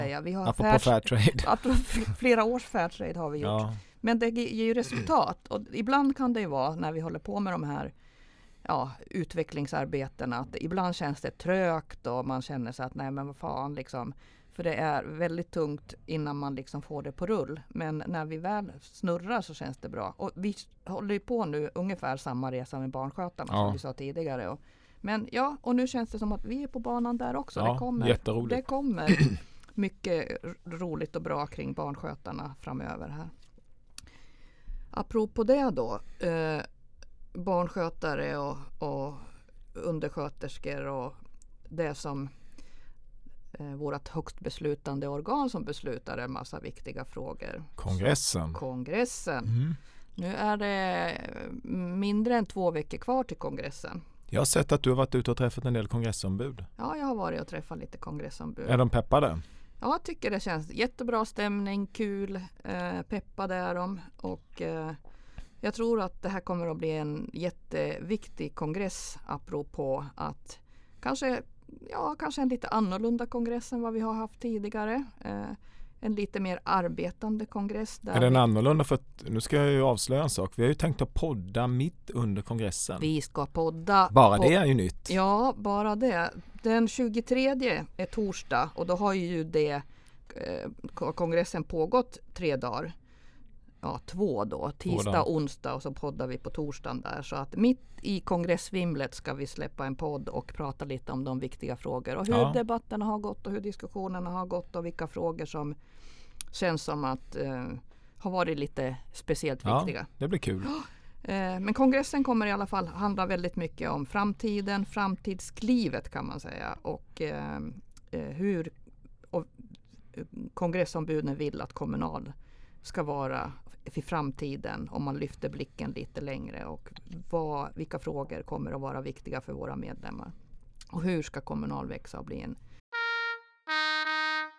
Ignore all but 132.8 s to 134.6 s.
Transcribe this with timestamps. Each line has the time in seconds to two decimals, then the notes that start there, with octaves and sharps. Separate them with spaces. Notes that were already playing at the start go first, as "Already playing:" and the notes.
132.94 A#4
133.69 D#4
134.05 D#4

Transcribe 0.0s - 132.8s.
säga. Vi har Apropå fair, Fairtrade. flera års fairtrade har vi gjort. Ja, Men det ger ju resultat och ibland kan det ju vara när vi håller på med de här ja, utvecklingsarbetena att ibland känns det trögt och man känner sig att nej men vad fan liksom. För det är väldigt tungt innan man liksom får det på rull. Men när vi väl snurrar så känns det bra. Och vi håller ju på nu ungefär samma resa med barnskötarna Ja. som vi sa tidigare. Och, men ja, och nu känns det som att vi är på banan där också. Ja, det, kommer, jätteroligt. det kommer mycket roligt och bra kring barnskötarna framöver här. Apropå det då, eh, barnskötare och, och undersköterskor och det som eh, vårt högst beslutande organ som beslutar en massa viktiga frågor. kongressen. Kongressen. Mm. Nu är det eh, mindre än två veckor kvar till kongressen. Jag har sett att du har varit ute och träffat en del kongressombud. Ja, jag har varit och träffat lite kongressombud. Är de peppade? Ja, jag tycker det känns jättebra stämning, kul, eh, peppade är de och eh, jag tror att det här kommer att bli en jätteviktig kongress apropå att kanske, ja, kanske en lite annorlunda kongress än vad vi har haft tidigare. Eh, en lite mer arbetande kongress. Där Är den vi, annorlunda? För att, nu ska jag ju avslöja en sak. Vi har ju tänkt att podda mitt under kongressen. vi ska podda. Bara på- det är ju nytt. Ja, bara det. Den 23 är torsdag och då har ju det eh, ko- kongressen pågått tre dagar. Ja, två då. Tisdag, onsdag och så poddar vi på torsdagen där. Så att mitt i kongressvimlet ska vi släppa en podd och prata lite om de viktiga frågor och hur Ja. debatterna har gått och hur diskussionerna har gått och vilka frågor som känns som att eh, har varit lite speciellt Ja, viktiga. det blir kul. Eh, Men kongressen kommer i alla fall handla väldigt mycket om framtiden, framtidsklivet kan man säga och eh, eh, hur och, eh, kongressombuden vill att Kommunal ska vara i framtiden om man lyfter blicken lite längre och vad, vilka frågor kommer att vara viktiga för våra medlemmar. Och hur ska Kommunal växa och bli en